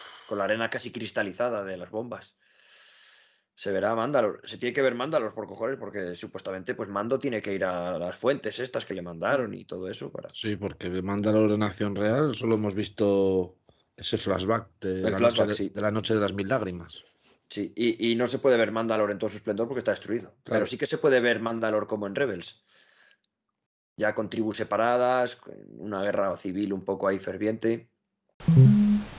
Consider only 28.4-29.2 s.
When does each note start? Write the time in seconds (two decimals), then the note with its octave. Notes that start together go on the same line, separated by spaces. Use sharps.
28.48 E3
28.57 C3
28.65 G#3